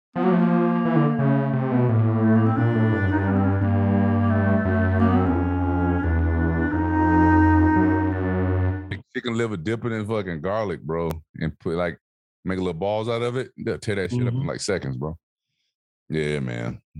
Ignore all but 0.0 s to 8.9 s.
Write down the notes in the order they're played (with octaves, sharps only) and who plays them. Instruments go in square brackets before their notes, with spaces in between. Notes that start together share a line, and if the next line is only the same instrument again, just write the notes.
[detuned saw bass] F3 [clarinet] B3
[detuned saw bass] F#3 [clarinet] A#3
[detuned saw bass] F3 [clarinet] A3
[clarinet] A#3
[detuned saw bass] E3
D3
[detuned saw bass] C#3 [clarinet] A3
[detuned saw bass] C3
B2
[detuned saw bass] A2 [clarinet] A#3
[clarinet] A3
A#3
C4
[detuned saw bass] A#2 [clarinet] D4
[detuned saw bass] A2
G2
F#2
[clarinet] D#4
[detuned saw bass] G2 [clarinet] D4
[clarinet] C#4
B3
C4
C#4
D4
[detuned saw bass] G2 [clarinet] A#3
[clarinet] A3
[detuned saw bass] F#2
[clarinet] A#3
B3
C4
[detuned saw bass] E2 [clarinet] C#4
[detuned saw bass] F2
[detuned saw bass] E2 [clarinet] D4
[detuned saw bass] F2 [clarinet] D#4
[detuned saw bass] F#2
[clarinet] D4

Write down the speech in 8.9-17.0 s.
take chicken liver, dip it in fucking garlic, bro, and put like make a little balls out of it. They'll tear that shit mm-hmm. up in mm-hmm. like seconds, bro. Yeah, man.